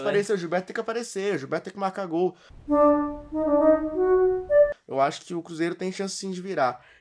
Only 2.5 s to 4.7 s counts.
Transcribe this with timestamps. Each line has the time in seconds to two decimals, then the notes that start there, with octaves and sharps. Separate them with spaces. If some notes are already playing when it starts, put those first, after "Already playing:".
2.69 D4
3.32 D#4
3.46 D4
3.59 D#4
3.95 F#4
4.50 D5